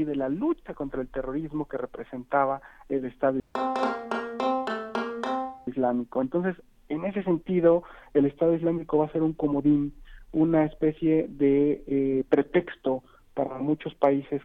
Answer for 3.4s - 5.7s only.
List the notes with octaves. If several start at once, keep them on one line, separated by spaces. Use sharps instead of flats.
C4
C4
A#3
A#3
C4
A3
A#3
C4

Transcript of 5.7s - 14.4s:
Islámico. Entonces, en ese sentido, el Estado Islámico va a ser un comodín, una especie de eh, pretexto para muchos países